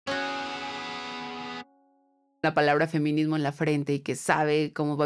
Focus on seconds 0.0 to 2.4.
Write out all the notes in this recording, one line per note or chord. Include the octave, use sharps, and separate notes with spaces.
B3 C#4 F#4 G#4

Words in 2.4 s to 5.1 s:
la palabra feminismo en la frente y que sabe cómo va